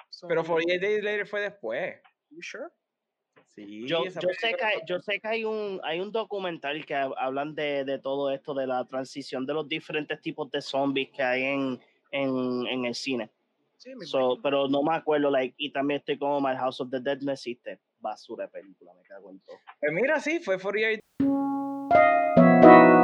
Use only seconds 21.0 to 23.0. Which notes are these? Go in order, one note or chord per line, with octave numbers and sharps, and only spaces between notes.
C#4
D#5 F5
F3 B3 C#5 E5
D#4 E4 F#4 B4 D#5 E5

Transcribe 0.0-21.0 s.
Pero Zombie. 48 Days Later fue después. You sure? Sí, yo, yo sé que fue- yo sé que hay un hay un documental que hab- hablan de, de todo esto de la transición de los diferentes tipos de zombies que hay en, en, en el cine Sí, So, pero no me acuerdo like y también estoy como My House of the Dead no existe basura de película me cago en todo Pues mira, sí, fue 48